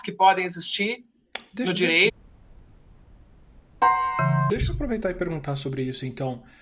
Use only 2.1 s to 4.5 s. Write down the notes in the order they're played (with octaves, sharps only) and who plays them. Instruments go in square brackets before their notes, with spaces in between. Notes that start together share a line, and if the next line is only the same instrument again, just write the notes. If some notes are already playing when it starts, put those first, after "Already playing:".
[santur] C5 [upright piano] F#5 A#5
[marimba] C#3 E3